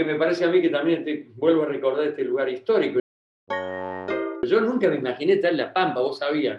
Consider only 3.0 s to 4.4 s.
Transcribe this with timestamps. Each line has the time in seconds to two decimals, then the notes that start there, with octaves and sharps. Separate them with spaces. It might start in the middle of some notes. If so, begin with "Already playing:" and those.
3.50 F#2 C#5 A5 A#6
4.08 E4 G4 A#4 C5 D#5